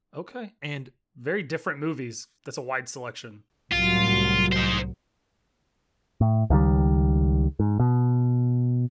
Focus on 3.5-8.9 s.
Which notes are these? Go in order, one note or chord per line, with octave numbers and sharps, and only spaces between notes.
C2 A2 F#3 F4
D#4 C5
A2
C#2 D#3 E3 G3
G#2
B2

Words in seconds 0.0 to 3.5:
Okay. And Very different movies. That's a wide selection.